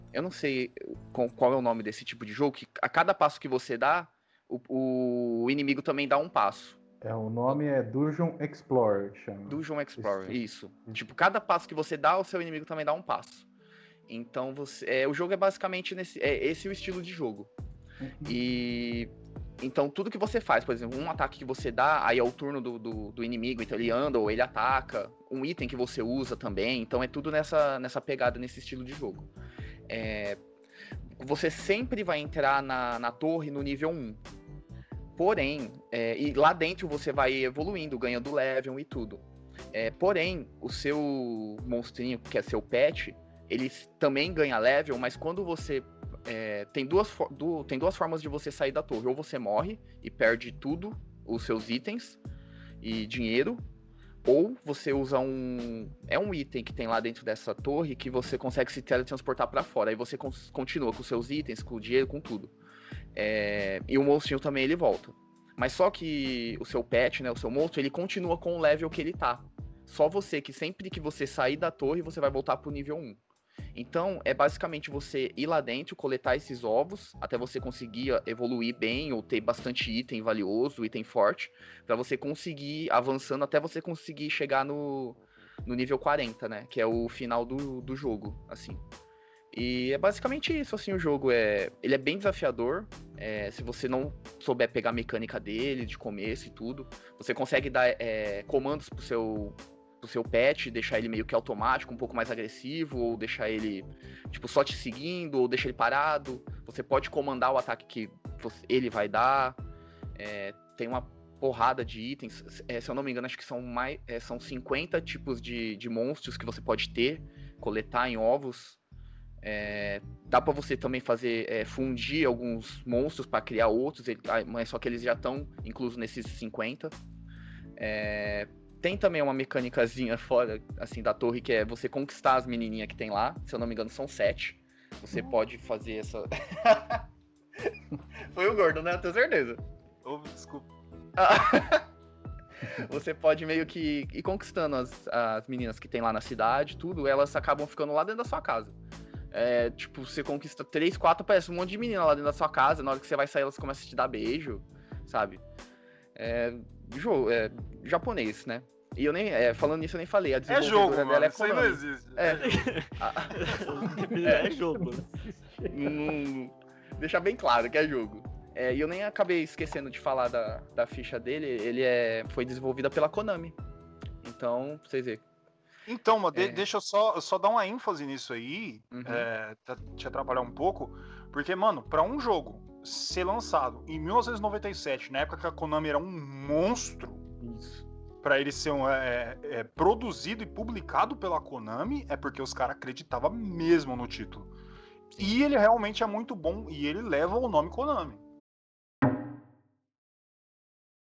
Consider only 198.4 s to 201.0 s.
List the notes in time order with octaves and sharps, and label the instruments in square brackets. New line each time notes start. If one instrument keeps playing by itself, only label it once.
[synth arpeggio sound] G#2 B2 D3 B3 C4